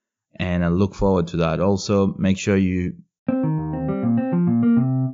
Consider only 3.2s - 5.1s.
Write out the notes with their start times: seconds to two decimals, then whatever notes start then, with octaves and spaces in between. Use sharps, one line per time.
3.28 C4
3.43 D#3
3.58 D#2
3.73 C4
3.89 G3
4.03 A#2
4.18 C4
4.33 F3
4.47 A#2
4.63 A#3
4.77 C3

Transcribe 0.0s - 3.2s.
And I look forward to that. Also, make sure you